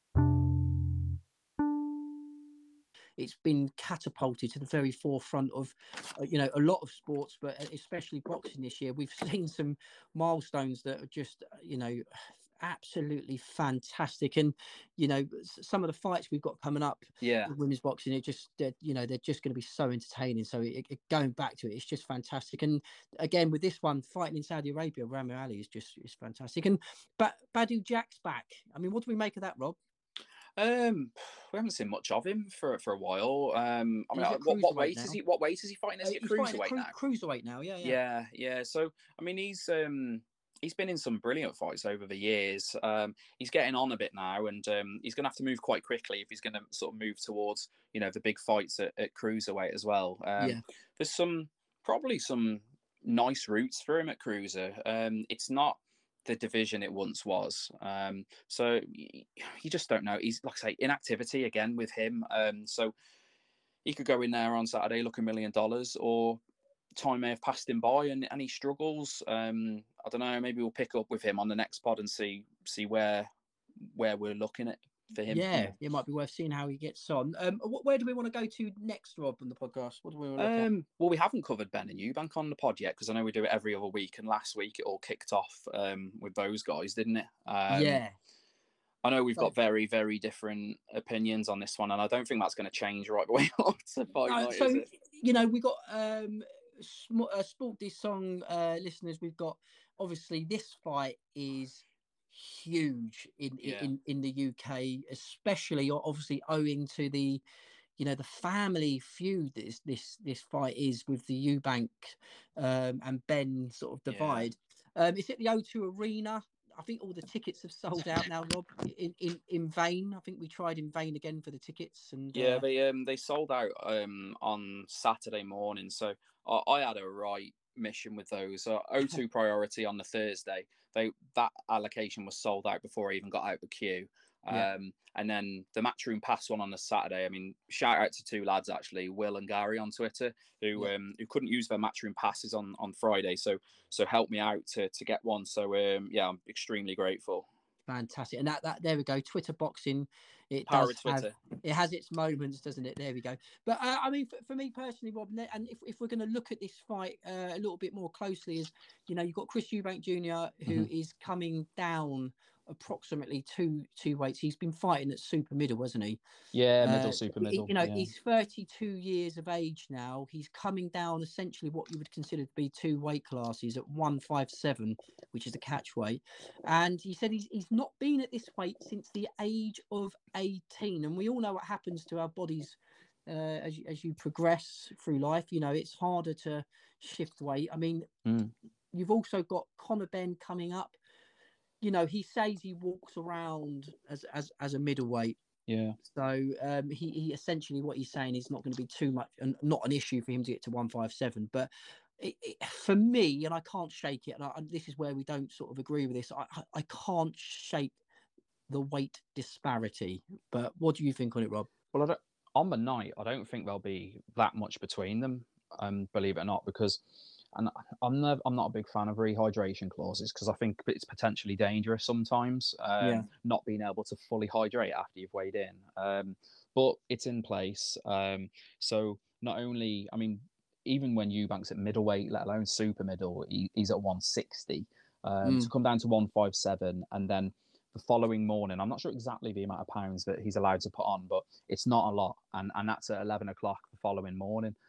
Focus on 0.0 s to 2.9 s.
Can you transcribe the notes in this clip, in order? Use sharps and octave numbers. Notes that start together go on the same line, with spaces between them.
F2 C3 D4
D4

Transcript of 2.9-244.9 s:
it's been catapulted to the very forefront of, uh, you know, a lot of sports, but especially boxing this year. We've seen some milestones that are just, uh, you know, absolutely fantastic. And you know, some of the fights we've got coming up Yeah, women's boxing, it just, they're, you know, they're just going to be so entertaining. So it, it- going back to it, it's just fantastic. And again, with this one fighting in Saudi Arabia, Rami Ali is just is fantastic. And but Badou Jack's back. I mean, what do we make of that, Rob? um, we haven't seen much of him for for a while. Um, I mean, uh, what, what weight now. is he? What weight is he fighting? Is he Uh, at cruiserweight cru- now? Cruiserweight now, yeah, yeah. Yeah, yeah. So I mean, he's um he's been in some brilliant fights over the years. Um, he's getting on a bit now, and um, he's going to have to move quite quickly if he's going to sort of move towards you know the big fights at, at cruiserweight as well. Um, Yeah. There's some probably some nice routes for him at cruiser. Um, it's not the division it once was. Um, so you just don't know. He's like I say, inactivity again with him. Um, so he could go in there on Saturday, look a million dollars, or time may have passed him by and, and he struggles. Um, I don't know. Maybe we'll pick up with him on the next pod and see see where where we're looking at for him. Yeah, it might be worth seeing how he gets on. Um, wh- where do we want to go to next, Rob, on the podcast? What do we want to? Um, well, we haven't covered Benn and Eubank on the pod yet because I know we do it every other week. And last week it all kicked off um, with those guys, didn't it? Um, yeah, I know we've So- got very, very different opinions on this one, and I don't think that's going to change right away. No, so you know we got um uh, sport this song uh listeners we've got obviously this fight is huge in Yeah. in in the UK especially obviously owing to the you know the family feud this this this fight is with the Eubank um, and Benn sort of divide. Yeah. Um, it's at the O2 Arena. I think all the tickets have sold out now, Rob. In, in in vain. I think we tried in vain again for the tickets, and yeah, uh... they um they sold out um on Saturday morning. So I, I had a right mission with those. Uh, O2 priority on the Thursday. They that allocation was sold out before I even got out of the queue. Yeah. Um, and then the matchroom pass one on a Saturday. I mean, shout out to two lads actually, Will and Gary on Twitter, who yeah. um, who couldn't use their matchroom passes on on Friday, so so help me out to to get one. So um, yeah, I'm extremely grateful. Fantastic, and that that there we go. Twitter boxing, it Power does. Have, it has its moments, doesn't it? There we go. But uh, I mean, for, for, me personally, Rob, and if, if we're going to look at this fight uh, a little bit more closely, is you know you've got Chris Eubank Jr. who mm-hmm. is coming down approximately two two weights. He's been fighting at super middle, hasn't he? Yeah, middle, uh, super middle. You know, yeah. he's 32 years of age now. He's coming down essentially what you would consider to be two weight classes at 157, which is a catch weight. And he said he's, he's not been at this weight since the age of 18. And we all know what happens to our bodies uh, as you, as you progress through life. You know, it's harder to shift weight. I mean, mm. you've also got Conor Benn coming up you know, he says he walks around as as as a middleweight. Yeah. So um, he, he essentially what he's saying is not going to be too much and not an issue for him to get to one five seven. But it, it, for me, and I can't shake it, and, I, and, this is where we don't sort of agree with this. I I can't shake the weight disparity. But what do you think on it, Rob? Well, on the night, I don't think there'll be that much between them. Um, believe it or not, because and I'm never, I'm not a big fan of rehydration clauses because I think it's potentially dangerous sometimes. Um, yeah. Not being able to fully hydrate after you've weighed in, um, but it's in place. Um, so not only, I mean, even when Eubank's at middleweight, let alone super middle, he, he's at 160. Mm. To come down to 157 and then the following morning. I'm not sure exactly the amount of pounds that he's allowed to put on, but it's not a lot. And, and that's at 11 o'clock the following morning.